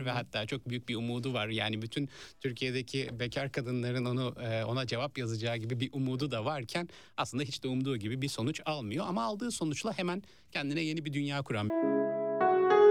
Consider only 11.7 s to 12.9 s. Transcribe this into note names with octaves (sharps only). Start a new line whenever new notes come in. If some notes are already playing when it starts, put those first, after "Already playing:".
Already playing: E4
C#3 G#3
F#4
G#4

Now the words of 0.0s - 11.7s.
ve hatta çok büyük bir umudu var. Yani bütün Türkiye'deki bekar kadınların onu e, ona cevap yazacağı gibi bir umudu da varken aslında hiç de umduğu gibi bir sonuç almıyor ama aldığı sonuçla hemen kendine yeni bir dünya kuran